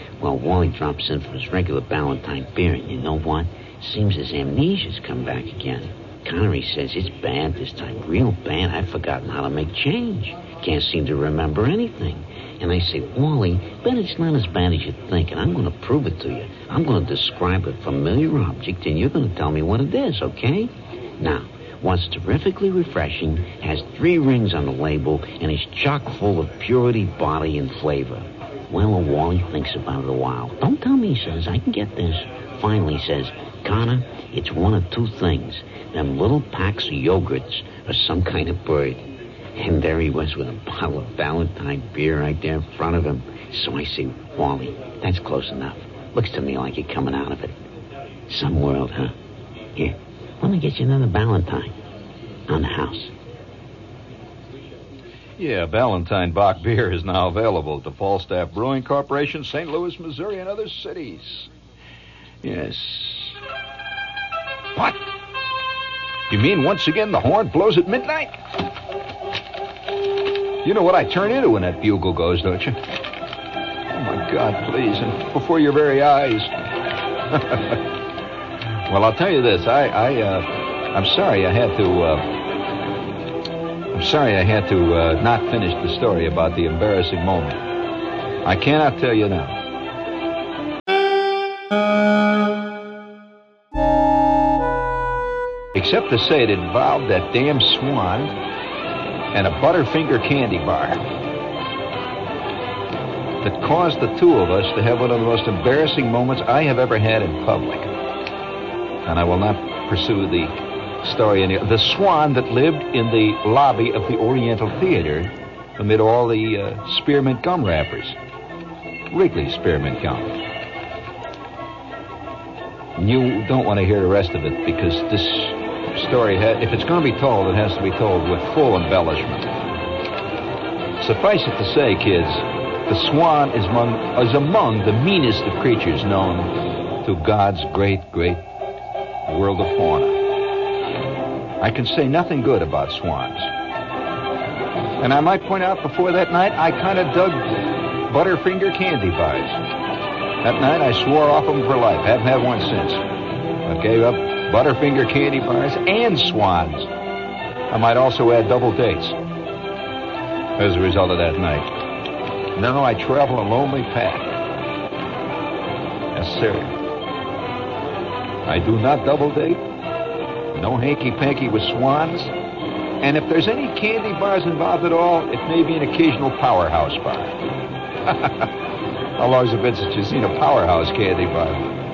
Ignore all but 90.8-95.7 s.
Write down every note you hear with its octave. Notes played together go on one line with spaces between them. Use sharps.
G4
G#3
E1 C#4 D#4 A5
B4